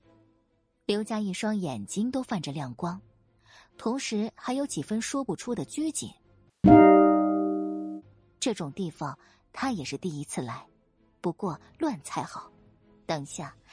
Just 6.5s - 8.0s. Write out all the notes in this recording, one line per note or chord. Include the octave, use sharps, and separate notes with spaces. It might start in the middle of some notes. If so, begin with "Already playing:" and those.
G3 D#4 F5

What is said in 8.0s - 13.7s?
这种地方他也是第一次来，不过乱才好，等下